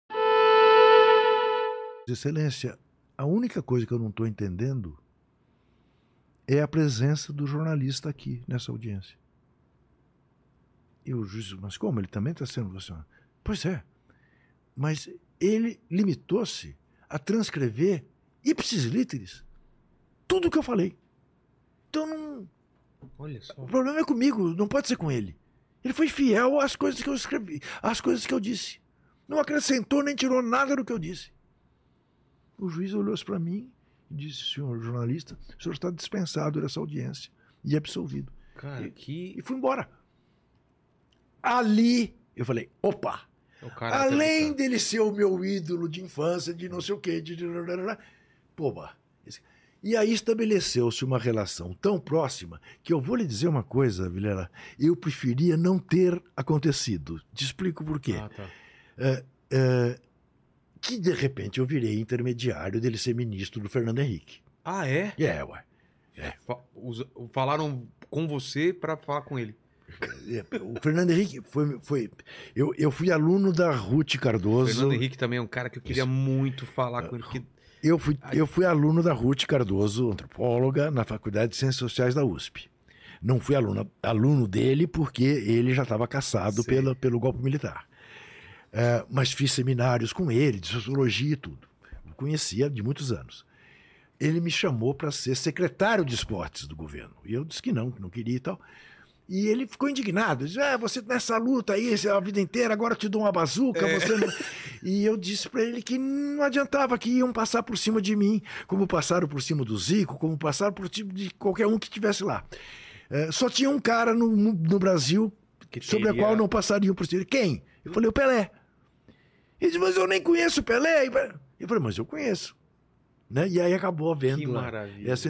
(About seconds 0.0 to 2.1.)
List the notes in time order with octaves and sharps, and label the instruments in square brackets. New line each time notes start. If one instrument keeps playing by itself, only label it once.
[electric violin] A4 B4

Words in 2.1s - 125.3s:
Excelência, a única coisa que eu não estou entendendo é a presença do jornalista aqui nessa audiência. E o juiz, mas como? Ele também está sendo vacinado? Pois é. Mas ele limitou-se a transcrever ipsis literis tudo o que eu falei. Então não, Olha só. o problema é comigo, não pode ser com ele. Ele foi fiel às coisas que eu escrevi, às coisas que eu disse. Não acrescentou nem tirou nada do que eu disse. O juiz olhou para mim e disse: Senhor jornalista, o senhor está dispensado dessa audiência e absolvido. Cara, que. E fui embora. Ali eu falei: opa! Cara Além tá- dele ser o meu ídolo de infância, de não sei o quê, de. Esse- e aí estabeleceu-se uma relação tão próxima que eu vou lhe dizer uma coisa, Vilela. Eu preferia não ter acontecido. Te explico por quê. Ah, tá. É, que de repente eu virei intermediário dele ser ministro do Fernando Henrique. Ah, é? É, ué. Fa- usa- Falaram com você pra falar com ele. É, O Fernando Henrique foi. foi eu, eu fui aluno da Ruth Cardoso. Fernando Henrique também é um cara que eu queria muito falar com ele. Porque Eu fui, eu fui aluno da Ruth Cardoso, antropóloga, na Faculdade de Ciências Sociais da USP. Não fui aluno, aluno dele porque ele já estava caçado Sei. pela, pelo golpe militar. É, mas fiz seminários com ele, de sociologia e tudo. Eu conhecia de muitos anos. Ele me chamou para ser secretário de esportes do governo. E eu disse que não, que não queria e tal. E ele ficou indignado. Disse, ah, você nessa luta aí a vida inteira, agora eu te dou uma bazuca, você não... E eu disse para ele que não adiantava, que iam passar por cima de mim, como passaram por cima do Zico, como passaram por cima de qualquer um que estivesse lá. É, só tinha um cara no, no Brasil Que sobre teria- a qual não passariam por cima. Quem? Eu falei, o Pelé. Ele disse, mas eu nem conheço o Pelé. Eu falei, mas eu conheço. Né? E aí acabou havendo essa